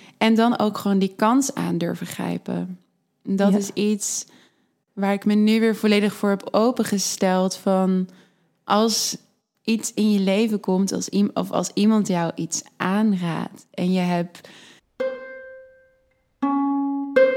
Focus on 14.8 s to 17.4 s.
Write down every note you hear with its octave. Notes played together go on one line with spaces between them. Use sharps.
C5
C#4
C5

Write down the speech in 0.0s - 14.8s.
En dan ook gewoon die kans aan durven grijpen. Dat is iets waar ik me nu weer volledig voor heb opengesteld. Van als iets in je leven komt, als of als iemand jou iets aanraadt en je hebt